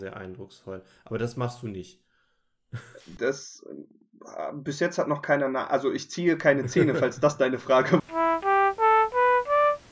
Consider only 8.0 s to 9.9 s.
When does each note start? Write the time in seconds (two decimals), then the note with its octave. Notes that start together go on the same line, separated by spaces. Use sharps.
8.11 E4
8.45 G4
8.80 A4
9.14 B4
9.48 D5